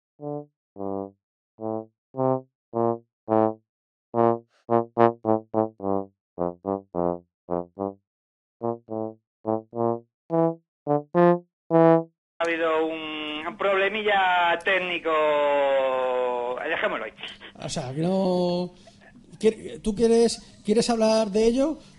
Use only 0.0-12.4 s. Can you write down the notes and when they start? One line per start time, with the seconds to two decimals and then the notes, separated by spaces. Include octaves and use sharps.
0.21 D3
0.77 G2
1.61 A2
2.17 C3
2.74 A#2
3.29 A2
4.14 A#2
4.70 A#2
4.97 A#2
5.25 A2
5.54 A2
5.81 G2
6.38 F2
6.66 G2
6.94 F2
7.49 F2
7.78 G2
8.62 A#2
8.90 A2
9.46 A2
9.75 A#2
10.31 E3
10.87 D3
11.14 F3
11.71 E3